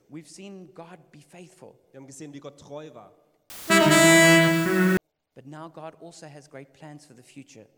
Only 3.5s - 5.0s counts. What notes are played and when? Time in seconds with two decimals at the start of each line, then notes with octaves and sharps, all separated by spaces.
3.70 G3 E4
3.80 D#4
3.86 D#3 E4
4.02 E3
4.66 F#3